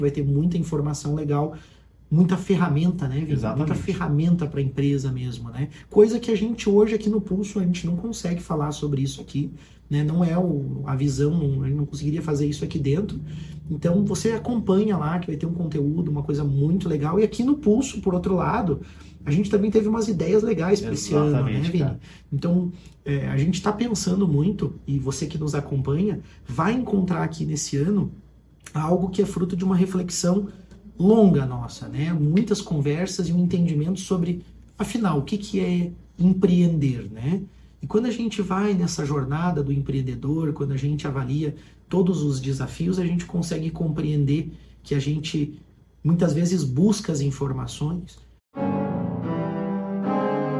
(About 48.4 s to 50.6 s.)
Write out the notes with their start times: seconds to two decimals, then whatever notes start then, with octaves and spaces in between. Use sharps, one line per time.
48.55 G1 A#2 D3 G3 C#4
48.86 A#1 F2
49.23 E3 G3
49.67 G3
50.02 D3 G#3 C4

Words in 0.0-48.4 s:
vai ter muita informação legal muita ferramenta, né, Vini? Exatamente. Muita ferramenta para a empresa mesmo, né? Coisa que a gente hoje aqui no Pulso, a gente não consegue falar sobre isso aqui, né? Não é o, a visão, não, a gente não conseguiria fazer isso aqui dentro. Então você acompanha lá, que vai ter um conteúdo, uma coisa muito legal. E aqui no Pulso, por outro lado, a gente também teve umas ideias legais para esse ano, né, Vini? cara. Então, é, a gente está pensando muito, e você que nos acompanha, vai encontrar aqui nesse ano algo que é fruto de uma reflexão longa nossa, né? Muitas conversas e um entendimento sobre, afinal, o que, que é empreender, né? E quando a gente vai nessa jornada do empreendedor, quando a gente avalia todos os desafios, a gente consegue compreender que a gente muitas vezes busca as informações